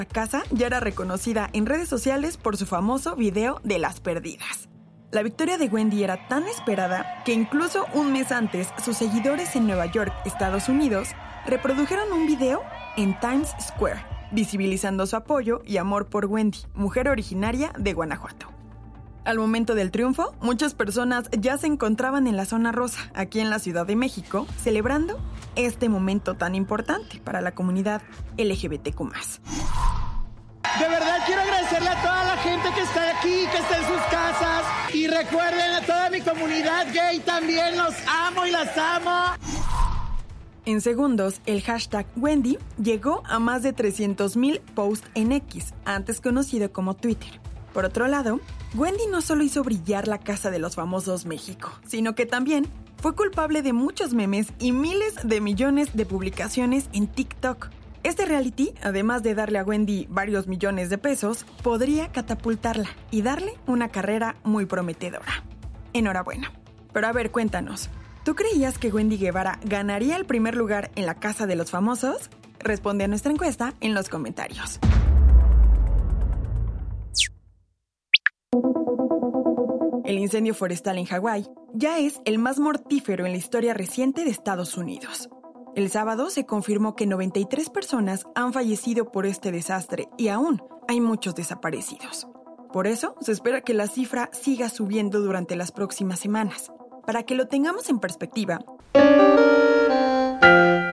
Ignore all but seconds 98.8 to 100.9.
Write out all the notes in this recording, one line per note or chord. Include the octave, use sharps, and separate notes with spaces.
C#4 D4
G4
A#4
C4
F3 G5 F6 B6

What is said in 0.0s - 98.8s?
casa ya era reconocida en redes sociales por su famoso video de las perdidas. La victoria de Wendy era tan esperada que incluso un mes antes sus seguidores en Nueva York, Estados Unidos, reprodujeron un video en Times Square, visibilizando su apoyo y amor por Wendy, mujer originaria de Guanajuato. Al momento del triunfo, muchas personas ya se encontraban en la zona rosa, aquí en la Ciudad de México, celebrando este momento tan importante para la comunidad LGBTQ. De verdad quiero agradecerle a toda la gente que está aquí, que está en sus casas. Y recuerden a toda mi comunidad gay también, los amo y las amo. En segundos, el hashtag Wendy llegó a más de 300.000 posts en X, antes conocido como Twitter. Por otro lado, Wendy no solo hizo brillar la casa de los famosos México, sino que también fue culpable de muchos memes y miles de millones de publicaciones en TikTok. Este reality, además de darle a Wendy varios millones de pesos, podría catapultarla y darle una carrera muy prometedora. Enhorabuena. Pero a ver, cuéntanos, ¿tú creías que Wendy Guevara ganaría el primer lugar en la Casa de los Famosos? Responde a nuestra encuesta en los comentarios. El incendio forestal en Hawái ya es el más mortífero en la historia reciente de Estados Unidos. El sábado se confirmó que 93 personas han fallecido por este desastre y aún hay muchos desaparecidos. Por eso se espera que la cifra siga subiendo durante las próximas semanas. Para que lo tengamos en perspectiva,